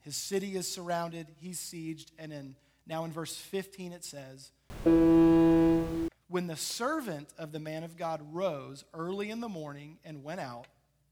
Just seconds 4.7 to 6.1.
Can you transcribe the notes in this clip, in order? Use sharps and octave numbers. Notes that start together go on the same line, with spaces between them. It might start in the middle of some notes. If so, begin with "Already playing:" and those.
E3